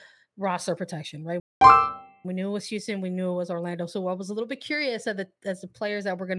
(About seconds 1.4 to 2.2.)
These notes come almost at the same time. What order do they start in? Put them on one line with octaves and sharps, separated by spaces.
G5 C6 D6 E6